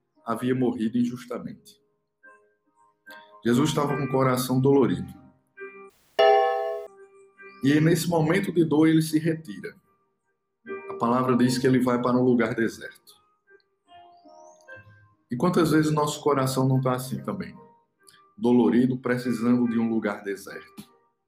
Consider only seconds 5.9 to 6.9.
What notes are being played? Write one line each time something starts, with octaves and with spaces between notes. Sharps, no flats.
G#4 B4 E5 G5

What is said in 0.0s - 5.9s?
havia morrido injustamente. Jesus estava com o coração dolorido.